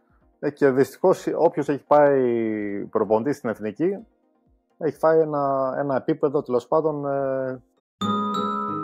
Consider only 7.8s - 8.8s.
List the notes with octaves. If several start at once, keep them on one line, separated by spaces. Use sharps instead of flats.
G#3 C#4 G#4 B4 D#6
G#3 C#4 G#4 B4 E6
D#3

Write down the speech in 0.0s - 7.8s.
Ε, και δυστυχώς όποιος έχει πάει προποντή στην εθνική έχει φάει ένα, ένα επίπεδο τέλος πάντων ε,